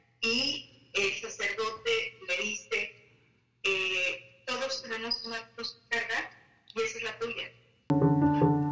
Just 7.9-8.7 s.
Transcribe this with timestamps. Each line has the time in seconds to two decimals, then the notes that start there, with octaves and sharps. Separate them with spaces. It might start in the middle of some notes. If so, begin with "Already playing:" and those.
Already playing: D3 C#4
8.02 D3
8.21 D4
8.42 D3